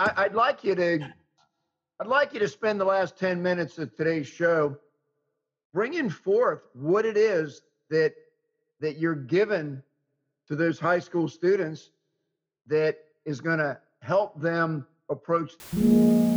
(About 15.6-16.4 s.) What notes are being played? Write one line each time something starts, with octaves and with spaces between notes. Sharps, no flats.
F3 G#3 A#3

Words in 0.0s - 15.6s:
I I'd like you to, I'd like you to spend the last ten minutes of today's show bringing forth what it is that that you're given to those high school students that is going to help them approach